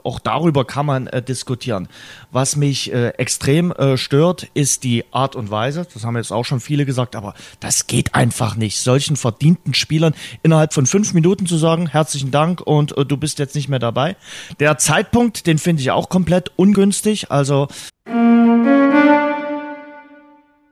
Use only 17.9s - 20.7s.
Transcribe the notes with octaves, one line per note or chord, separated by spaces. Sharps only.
A#3
C#4
D4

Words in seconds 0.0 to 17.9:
Auch darüber kann man äh, diskutieren. Was mich äh, extrem äh, stört, ist die Art und Weise. Das haben jetzt auch schon viele gesagt, aber das geht einfach nicht. Solchen verdienten Spielern innerhalb von fünf Minuten zu sagen, herzlichen Dank und äh, du bist jetzt nicht mehr dabei. Der Zeitpunkt, den finde ich auch komplett ungünstig. Also